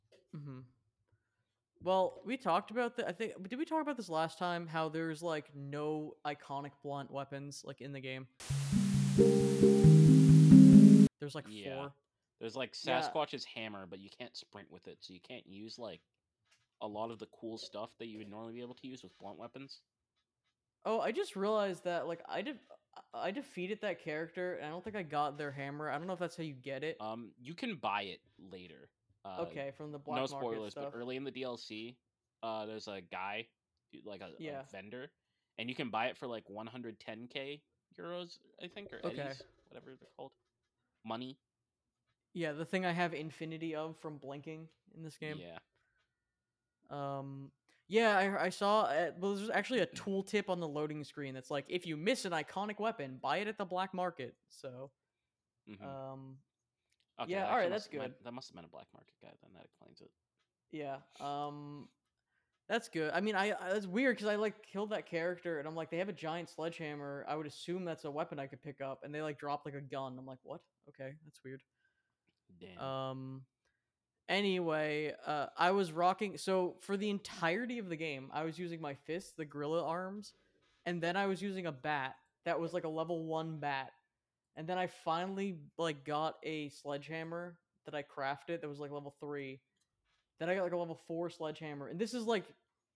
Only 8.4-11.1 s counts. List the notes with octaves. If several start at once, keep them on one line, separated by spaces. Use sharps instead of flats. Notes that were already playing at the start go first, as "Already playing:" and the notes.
C#3
G3 A#3
C#3
G#3 C#4 G4 A#4
C#3
G#3 C#4 G4 A#4
D#3
G3 C4
D#3
G3 C4
G#3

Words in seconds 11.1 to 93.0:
There's like Yeah. four. There's like Yeah. Sasquatch's hammer, but you can't sprint with it, so you can't use like a lot of the cool stuff that you would normally be able to use with blunt weapons. Oh, I just realized that like I did I defeated that character and I don't think I got their hammer. I don't know if that's how you get it. Um, you can buy it later. Uh, okay, from the black no market spoilers, stuff. but early in the DLC, uh, there's a guy, like a, a vendor, and you can buy it for like 110k euros, I think, or Okay. eddies, whatever they're called, money. Yeah, the thing I have infinity of from blinking in this game. Yeah. Um, yeah, I, I saw. Uh, well, there's actually a tooltip on the loading screen that's like, if you miss an iconic weapon, buy it at the black market. So, Mhm. um, Okay, yeah, alright, that's must- might- good. that must have been a black market guy. Then that explains it. yeah, um, that's good. I mean, I, I that's weird because I like killed that character and I'm like, they have a giant sledgehammer. I would assume that's a weapon I could pick up, and they like drop like a gun. I'm like, what? Okay, that's weird. Damn. Um. Anyway, uh, I was rocking. So for the entirety of the game, I was using my fists, the gorilla arms, and then I was using a bat that was like a level one bat. And then I finally like got a sledgehammer that I crafted that was like level three. Then I got like a level four sledgehammer, and this is like